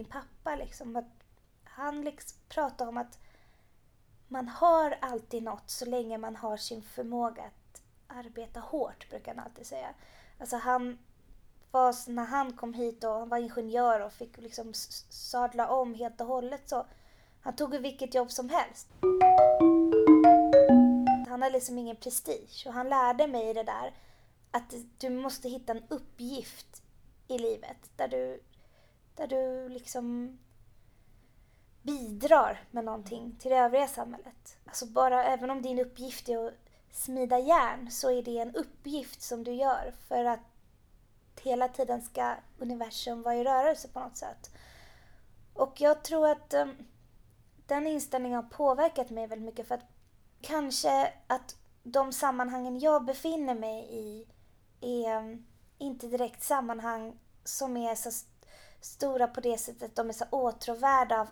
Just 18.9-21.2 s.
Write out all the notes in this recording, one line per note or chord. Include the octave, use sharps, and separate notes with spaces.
F#4
F#5
D#5
E4
A4
D#4
F5
C#5
B3
G5